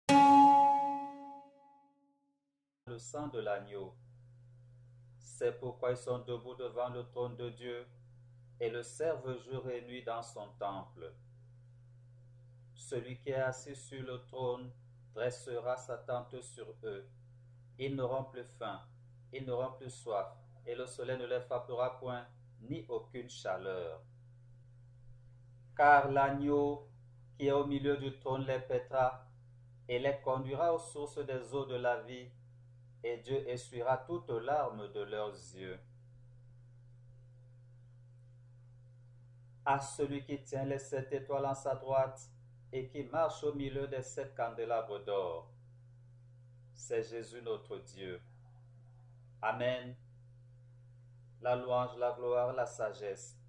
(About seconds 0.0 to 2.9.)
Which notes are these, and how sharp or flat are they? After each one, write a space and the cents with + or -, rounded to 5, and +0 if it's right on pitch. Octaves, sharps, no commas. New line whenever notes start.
C#4 +25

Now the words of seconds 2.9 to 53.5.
le sang de l'agneau. C'est pourquoi ils sont debout devant le trône de Dieu et le servent jour et nuit dans son temple. Celui qui est assis sur le trône dressera sa tente sur eux. Ils n'auront plus faim, ils n'auront plus soif, et le soleil ne les frappera point, ni aucune chaleur. Car l'agneau qui est au milieu du trône les pètera et les conduira aux sources des eaux de la vie, et Dieu essuiera toutes larmes de leurs yeux. À celui qui tient les sept étoiles en sa droite et qui marche au milieu des sept candélabres d'or, c'est Jésus notre Dieu. Amen la louange, la gloire, la sagesse,